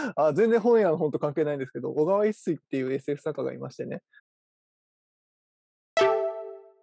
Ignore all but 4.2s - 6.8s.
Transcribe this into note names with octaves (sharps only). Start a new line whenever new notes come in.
G4 A4 E5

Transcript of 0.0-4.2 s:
あ、全然本屋の本と関係ないんですけど、小川一水っていう SF 作家がいましてね。